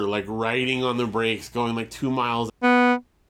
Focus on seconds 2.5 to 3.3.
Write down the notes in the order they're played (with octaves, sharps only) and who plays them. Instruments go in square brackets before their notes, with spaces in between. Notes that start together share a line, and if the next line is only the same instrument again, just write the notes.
[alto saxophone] B3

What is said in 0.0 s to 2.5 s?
like riding on the brakes, going like two miles